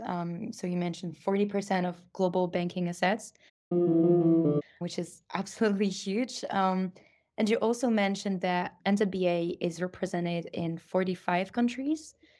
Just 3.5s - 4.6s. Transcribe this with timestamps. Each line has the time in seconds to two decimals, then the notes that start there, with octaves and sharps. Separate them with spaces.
3.71 F3
3.87 E3
4.03 F3
4.20 E3
4.45 D3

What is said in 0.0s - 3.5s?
Um, so you mentioned 40% of global banking assets,